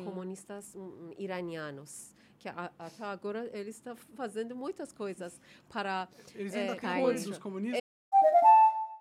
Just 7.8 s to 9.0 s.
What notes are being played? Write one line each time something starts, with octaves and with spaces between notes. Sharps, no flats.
G5
D#5
F5
A5